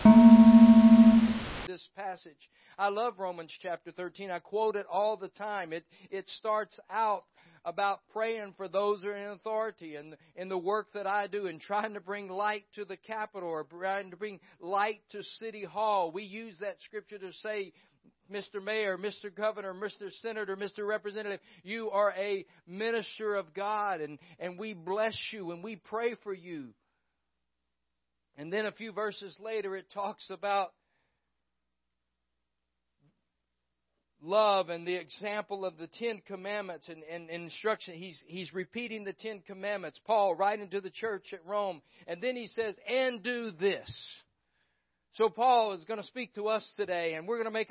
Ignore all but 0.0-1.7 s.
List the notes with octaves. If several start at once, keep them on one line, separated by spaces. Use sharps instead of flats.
A3 A#3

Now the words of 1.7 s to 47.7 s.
this passage. I love Romans chapter 13. I quote it all the time. It, it starts out about praying for those who are in authority and in the work that I do and trying to bring light to the Capitol or trying to bring light to City Hall. We use that scripture to say Mr. Mayor, Mr. Governor, Mr. Senator, Mr. Representative, you are a minister of God and, and we bless you and we pray for you. And then a few verses later it talks about love and the example of the Ten Commandments and, and, and, instruction. He's, he's repeating the Ten Commandments. Paul writing to the church at Rome. And then he says, and do this. So Paul is going to speak to us today and we're going to make